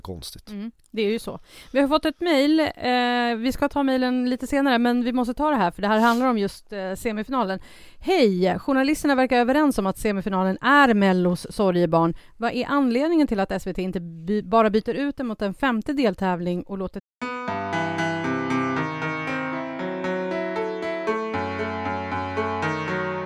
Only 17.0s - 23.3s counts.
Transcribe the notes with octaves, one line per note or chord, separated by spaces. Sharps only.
B3
G2
E3
E3
C3
C3
D#3
D#3
C4
E4
F#3
F#3
E4
A4
E4
A3
F#2
A3
F#2
F#2
A3
D#3
F#3